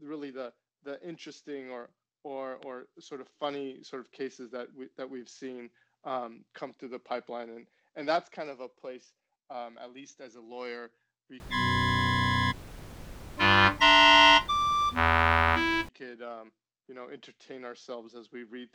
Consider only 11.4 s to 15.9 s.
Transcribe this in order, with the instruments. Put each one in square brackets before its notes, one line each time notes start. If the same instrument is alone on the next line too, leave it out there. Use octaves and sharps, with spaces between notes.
[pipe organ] F#2 B2 B5 C6 G#6 A6
G2 G3 F4
D4 E5 A#5 C6 A#6
D6
E2
E4